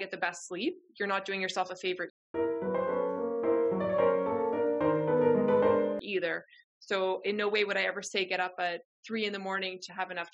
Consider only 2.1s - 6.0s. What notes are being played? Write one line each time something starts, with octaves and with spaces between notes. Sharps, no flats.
E4 A#4
F#3 B4
C5
C#4 A4 B4
A#3
E4 A#4 C5
F#3
D5
C#5
C#4 A#4 C5
A#3 A4
D4 A#4
D#3 A#4 C5
B3 A4 B4
A#4
G#3
A4 B4
D4 A#4 C5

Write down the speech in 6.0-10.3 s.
either. So in no way would I ever say get up at three in the morning to have enough